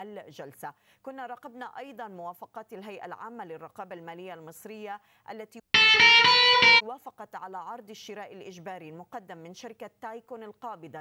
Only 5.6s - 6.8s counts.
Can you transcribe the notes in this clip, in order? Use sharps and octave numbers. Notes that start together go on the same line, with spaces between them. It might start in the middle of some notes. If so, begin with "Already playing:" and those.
A4
A#4
B4
A#4